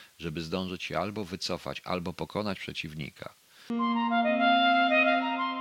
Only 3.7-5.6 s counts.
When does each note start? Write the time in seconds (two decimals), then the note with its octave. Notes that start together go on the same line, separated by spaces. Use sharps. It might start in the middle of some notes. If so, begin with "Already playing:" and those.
Already playing: A#3
3.79 C6
3.95 A#5
4.10 F5
4.24 C4 D#5
4.38 F5
4.90 D#5
5.05 F5
5.21 A#5
5.37 C6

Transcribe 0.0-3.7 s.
żeby zdążyć się albo wycofać, albo pokonać przeciwnika